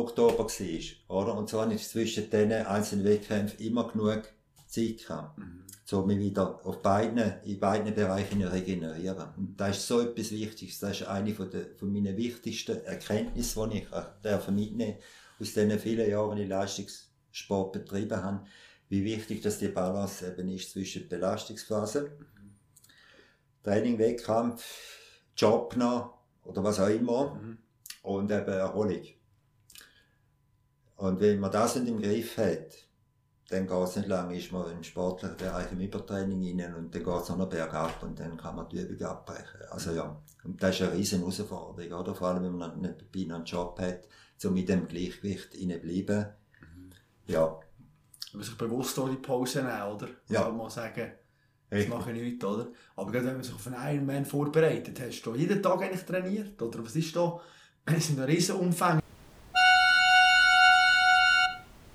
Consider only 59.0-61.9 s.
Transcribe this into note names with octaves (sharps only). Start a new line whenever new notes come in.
F#5 F6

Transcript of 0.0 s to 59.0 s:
Oktober war, oder? Und so habe ich zwischen diesen einzelnen Wettkämpfen immer genug Zeit gehabt. So mich wieder auf beiden, in beiden Bereichen regenerieren. Und das ist so etwas Wichtiges. Das ist eine von, der, von meinen wichtigsten Erkenntnissen, die ich auch darf mitnehmen aus diesen vielen Jahren, die Leistungssport betrieben habe, wie wichtig dass die Balance eben ist zwischen Belastungsphase, Training, Wettkampf, Job noch oder was auch immer und eben Erholung. Und wenn man das nicht im Griff hat, dann geht's nicht lange, ist man im sportlichen Bereich im Übertraining rein und dann geht's noch bergab und dann kann man die Übung abbrechen. Also ja, und das ist eine riesen Herausforderung, oder? Vor allem, wenn man nicht einen Job hat, um mit dem Gleichgewicht bleiben. Ja, Man sich bewusst auch die Pause nehmen, oder? Ja. Kann man sagen, das mache ich nicht, oder? Aber gerade wenn man sich auf einen Ironman vorbereitet, hast du jeden Tag eigentlich trainiert, oder? Was ist da? Es sind riesen Umfang,